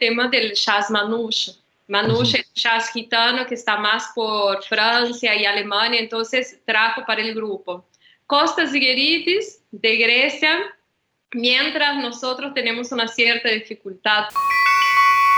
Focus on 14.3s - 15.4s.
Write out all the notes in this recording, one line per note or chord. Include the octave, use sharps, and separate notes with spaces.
C#6
B6 D7
F#6 C#7 E7
D7 F#7
C#6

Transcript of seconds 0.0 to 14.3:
tema del jazz manouche. Manouche es jazz gitano que está más por Francia y Alemania, entonces trajo para el grupo. Costas Zigeritis de Grecia, mientras nosotros tenemos una cierta dificultad,